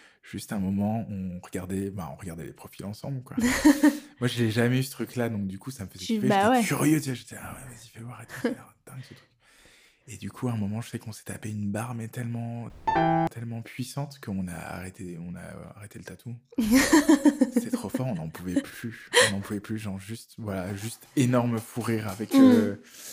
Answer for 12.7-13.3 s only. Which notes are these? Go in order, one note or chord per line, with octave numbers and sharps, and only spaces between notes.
A5
E3 G5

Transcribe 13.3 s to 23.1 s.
tellement puissante qu'on a arrêté, on a arrêté le tatou. C'était trop fort, on n'en pouvait plus. On n'en pouvait plus, genre juste, voilà, juste énorme fou rire avec, Mm. euh,